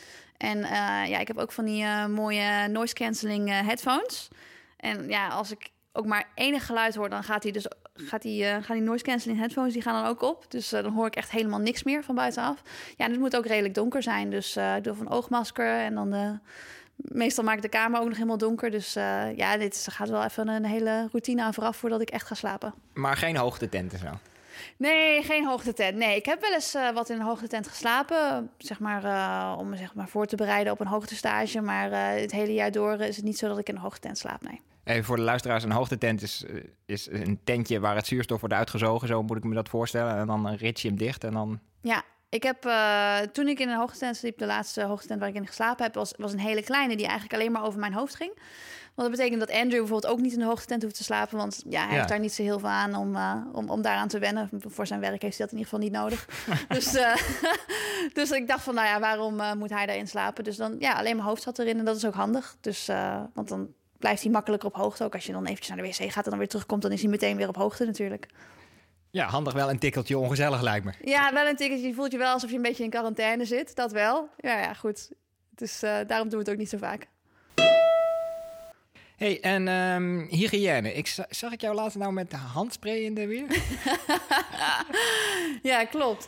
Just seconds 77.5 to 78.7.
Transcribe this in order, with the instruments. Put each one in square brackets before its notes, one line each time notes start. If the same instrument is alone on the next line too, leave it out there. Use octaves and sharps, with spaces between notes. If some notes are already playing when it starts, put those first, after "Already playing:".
[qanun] E5